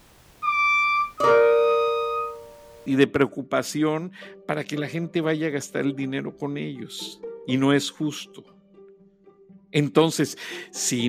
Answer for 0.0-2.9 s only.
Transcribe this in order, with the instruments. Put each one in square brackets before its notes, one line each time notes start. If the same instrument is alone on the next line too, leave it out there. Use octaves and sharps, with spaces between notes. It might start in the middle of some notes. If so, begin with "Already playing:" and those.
[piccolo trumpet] D6
[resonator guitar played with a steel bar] A#4 D5 [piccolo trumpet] D#6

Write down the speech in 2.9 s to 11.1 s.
y de preocupación para que la gente vaya a gastar el dinero con ellos. Y no es justo. Entonces, si